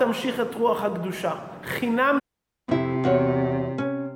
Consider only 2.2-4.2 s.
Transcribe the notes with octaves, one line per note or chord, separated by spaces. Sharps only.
F2 C3 E4
E2 F#4 C#5
C#4